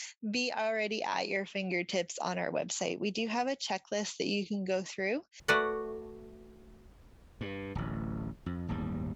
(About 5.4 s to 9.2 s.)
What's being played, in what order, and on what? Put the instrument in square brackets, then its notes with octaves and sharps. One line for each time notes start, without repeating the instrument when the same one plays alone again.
[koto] A3 F#4 B4 D5 F#5
[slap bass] G2
D1 A1
F2
D1 G1 D#2 G3